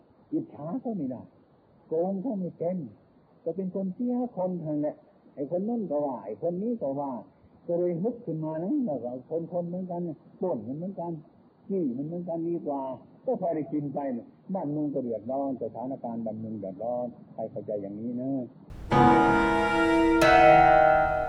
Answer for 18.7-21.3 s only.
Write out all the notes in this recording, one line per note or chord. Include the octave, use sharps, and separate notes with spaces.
C#2 B3 E4 A#4
D#3 E5 F#5